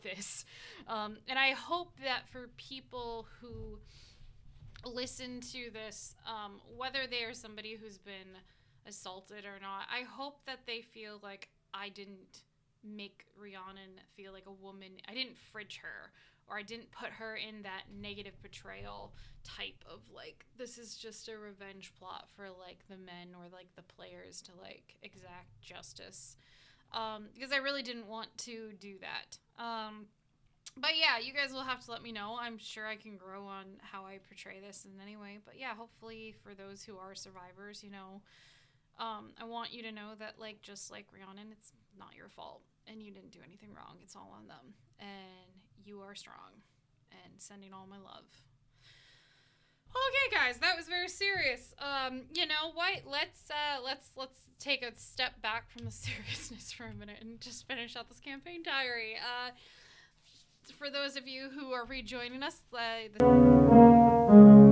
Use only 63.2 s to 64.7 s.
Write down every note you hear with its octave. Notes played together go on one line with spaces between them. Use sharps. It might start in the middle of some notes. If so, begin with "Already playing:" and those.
Already playing: D#2 C#3 B3
A#3
C#2 C#3 G#3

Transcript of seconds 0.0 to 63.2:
this. Um, and i hope that for people who listen to this um, whether they are somebody who's been assaulted or not i hope that they feel like I didn't make Rhiannon feel like a woman. I didn't fridge her or I didn't put her in that negative portrayal type of like this is just a revenge plot for like the men or like the players to like exact justice. Um, because I really didn't want to do that. Um, but yeah, you guys will have to let me know. I'm sure I can grow on how I portray this in any way. But yeah, hopefully for those who are survivors, you know, um, I want you to know that, like, just like Rhiannon, it's not your fault, and you didn't do anything wrong. It's all on them, and you are strong. And sending all my love. Okay, guys, that was very serious. Um, you know what? Let's uh, let's let's take a step back from the seriousness for a minute and just finish out this campaign diary. Uh, for those of you who are rejoining us, uh, the